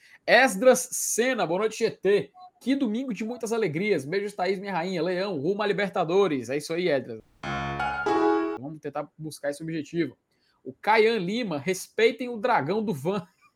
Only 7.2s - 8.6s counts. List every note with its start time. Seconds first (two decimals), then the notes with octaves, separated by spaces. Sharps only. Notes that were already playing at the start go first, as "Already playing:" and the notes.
7.43 C#2
7.79 F#5 G#5 F6
8.06 E4 F#4 G#4